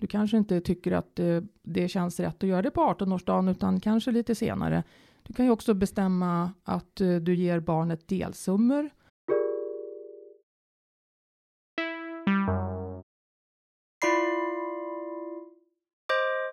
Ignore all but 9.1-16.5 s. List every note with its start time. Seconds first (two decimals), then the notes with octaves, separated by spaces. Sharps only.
9.28 F4 G4 G#4 A#4 D5
11.78 E4
12.27 G3
12.48 F#2
14.02 E4 F4 D5 B5 C7
16.09 C5 D#5 D6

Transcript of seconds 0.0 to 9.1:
Du kanske inte tycker att eh, det känns rätt att göra det på 18-årsdagen, utan kanske lite senare. Du kan ju också bestämma att eh, du ger barnet delsummor